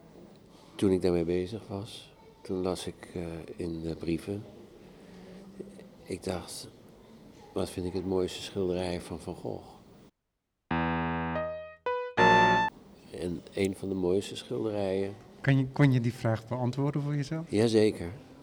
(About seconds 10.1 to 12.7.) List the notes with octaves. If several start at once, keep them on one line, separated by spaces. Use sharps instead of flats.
E2
D#5
B4
A#1 F#3 A#4 A5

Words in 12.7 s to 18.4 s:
En een van de mooiste schilderijen. Kan je, kon je die vraag beantwoorden voor jezelf? Jazeker.